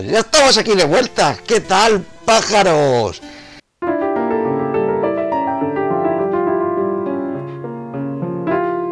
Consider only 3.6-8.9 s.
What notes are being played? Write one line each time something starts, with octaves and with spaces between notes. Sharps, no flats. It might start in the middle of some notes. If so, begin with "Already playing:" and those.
F4
D4 E4
G4
A#3 A#4
A4
C#3 G4
G4
G3 A4
A#4
E4 D5
E5
C#4 A#5
G5
D3 A4
G4
F3 F4
E4
G3 G4
F4
E4 G4
F4
G3
C#4
C#3
A#3
C#3
F3
E4
F4 G4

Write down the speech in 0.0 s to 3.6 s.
Ya estamos aquí de vuelta. ¿Qué tal, pájaros?